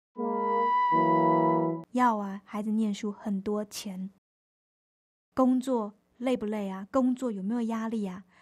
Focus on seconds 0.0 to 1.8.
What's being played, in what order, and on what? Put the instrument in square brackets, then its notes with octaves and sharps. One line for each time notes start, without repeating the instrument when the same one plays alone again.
[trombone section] G#3 A#3 [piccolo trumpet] B5
[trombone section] E3 F#3 A#3